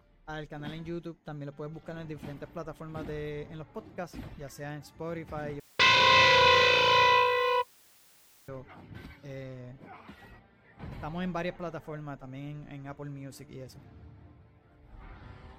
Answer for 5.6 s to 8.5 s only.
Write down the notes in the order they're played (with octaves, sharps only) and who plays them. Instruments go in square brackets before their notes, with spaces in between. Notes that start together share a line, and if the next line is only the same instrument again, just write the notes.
[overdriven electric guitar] B4 C5